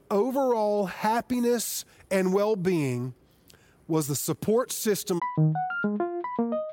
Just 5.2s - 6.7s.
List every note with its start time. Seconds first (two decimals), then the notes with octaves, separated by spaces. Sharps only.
5.22 B5
5.37 D#3
5.55 F#5
5.70 F6
5.84 G#3
6.00 F4
6.24 B5
6.39 A#3
6.52 D#5